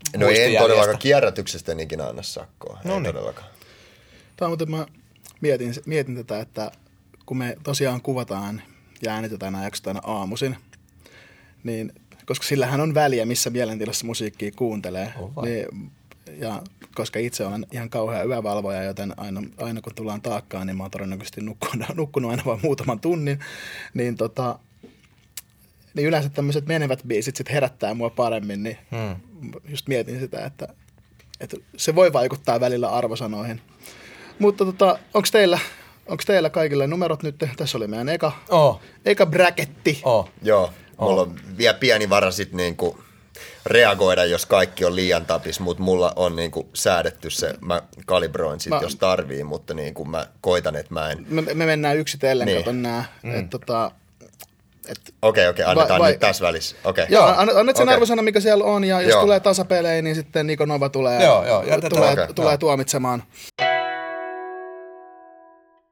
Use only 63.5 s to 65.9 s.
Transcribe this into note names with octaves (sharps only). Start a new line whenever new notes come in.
E4 F#4 B4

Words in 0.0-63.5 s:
No en todellakaan kierrätyksestä en ikinä anna sakkoa. No ei niin. todellakaan. Tämä on muuten, mä mietin, mietin tätä, että kun me tosiaan kuvataan ja äänitetään nämä aamuisin, niin koska sillähän on väliä, missä mielentilassa musiikkia kuuntelee. Vai? Niin, ja koska itse olen ihan kauhea yövalvoja, joten aina, aina kun tullaan taakkaan, niin mä oon todennäköisesti nukkunut, nukkunut aina vain muutaman tunnin, niin, tota, niin yleensä tämmöiset menevät biisit sit herättää mua paremmin, niin Hmm. just mietin sitä, että, että se voi vaikuttaa välillä arvosanoihin. Mutta tota, onko teillä, onks teillä kaikilla numerot nyt? Tässä oli meidän eka, Oh, eka bracketti. oh. Joo, mulla on vielä pieni vara sit niinku reagoida, jos kaikki on liian tapis, mutta mulla on niinku säädetty se, mä kalibroin sit, Mä- jos tarvii, mutta niinku mä koitan, että mä en... Me, me mennään yksitellen, Niin. katon nää. Mm. Et, tota, et, Okei, okei, annetaan Vai- vai- nyt tässä välissä. Okei. Joo, annat, sen Okei. arvosana, mikä siellä on, ja jos Joo. tulee tasapelejä, niin sitten Niko Nova tulee, Joo, joo, jätetään. tulee, Okei, tulee joo. tuomitsemaan.